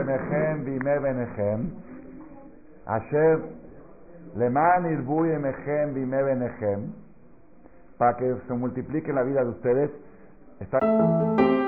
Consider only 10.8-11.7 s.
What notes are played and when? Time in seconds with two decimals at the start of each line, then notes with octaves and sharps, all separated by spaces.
10.81 A3 E5
10.99 E3
11.20 A3
11.38 C4 G4 G5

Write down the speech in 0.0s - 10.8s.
emechem bime benechem, Asher, Leman benechem, para que se multiplique la vida de ustedes, está